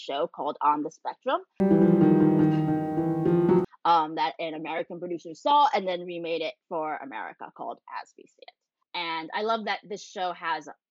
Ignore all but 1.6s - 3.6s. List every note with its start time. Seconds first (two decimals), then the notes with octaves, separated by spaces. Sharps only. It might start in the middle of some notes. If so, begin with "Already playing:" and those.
Already playing: F#3 G3
1.71 E3
1.81 F3
2.01 D#3
2.20 D#3
2.39 D#3
2.68 D#3
2.97 E3
3.25 F3
3.49 F#3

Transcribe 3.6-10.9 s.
um, that an American producer saw and then remade it for America called As We See It. And I love that this show has